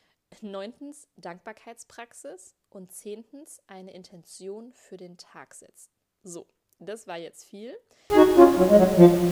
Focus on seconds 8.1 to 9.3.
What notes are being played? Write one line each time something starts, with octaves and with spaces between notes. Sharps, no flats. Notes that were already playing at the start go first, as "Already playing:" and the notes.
G#4
D#4 F#4
C#4 F4
F#3
G#3
F#3
F3